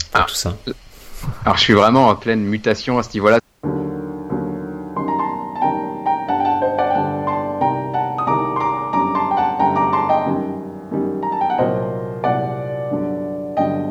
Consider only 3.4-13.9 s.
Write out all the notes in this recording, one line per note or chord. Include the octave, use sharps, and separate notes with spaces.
D#2 D3 F#3
D#2 D3 F#3
F#2 D#3 G3 C6
A#5
A5 C6
A5
F#2 D#3 G3 G5 A#5
G5 A#5
G1 G2 D3 F#5 A5
G5
F#5 A5
C5 D#5
D5 F#5
G5
G1 G2 D3 F#5 A5
A5 C6
C2 C3 D#3 G5 A#5
F#5 A5
D#6
C2 C3 D#3 A#5 D6
C6
A#5 D6
G1 F#2 D3 G3 A#5 D6
A5 C6
G5
F#5 A5
G1 F#2 D3 G3 G5 A#5
A#5 D6
A5 C6
D#5 G5
F#2 D#3 G3
F#2 D#3 G3
A#5
A5
G5
F#5
C2 A#2 F#3 C5 D#5
C2 A#2 F#3 D5 F#5
G1 G2 D3 F#3
G1 G2 D3 F#3 D#5 G5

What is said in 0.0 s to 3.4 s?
ah. tout ça? Alors, je suis vraiment en pleine mutation à ce niveau-là.